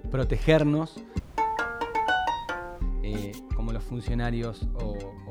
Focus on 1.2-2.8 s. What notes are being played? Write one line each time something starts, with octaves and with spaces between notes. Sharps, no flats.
A4
A#3
A#4
A4
F#5
A#5
F3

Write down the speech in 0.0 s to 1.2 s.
protegernos,